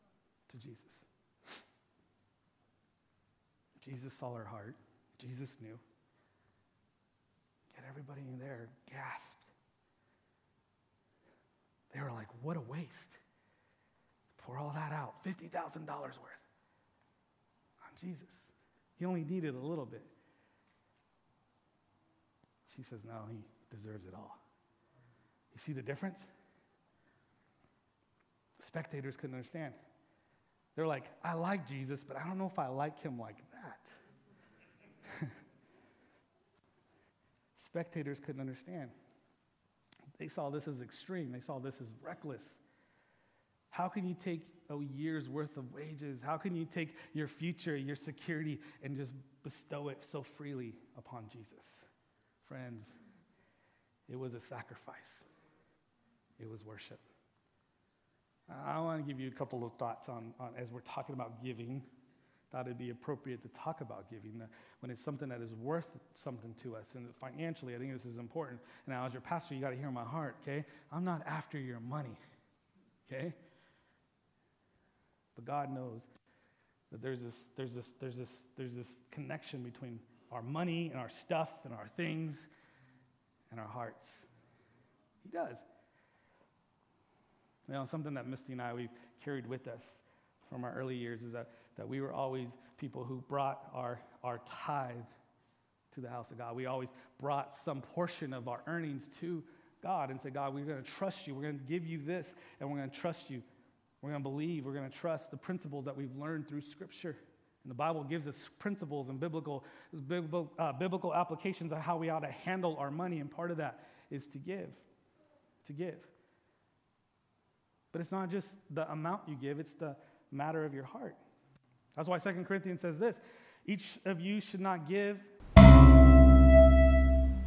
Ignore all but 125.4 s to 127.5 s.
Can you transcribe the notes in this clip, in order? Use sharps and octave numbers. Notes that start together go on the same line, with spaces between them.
C2 C#3 E5